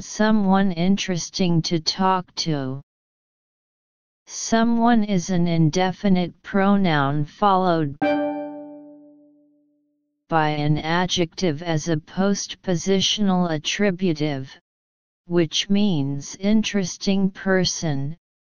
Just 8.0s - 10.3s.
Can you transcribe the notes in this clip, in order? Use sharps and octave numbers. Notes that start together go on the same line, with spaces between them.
D4 G5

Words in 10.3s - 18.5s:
by an adjective as a postpositional attributive, which means interesting person,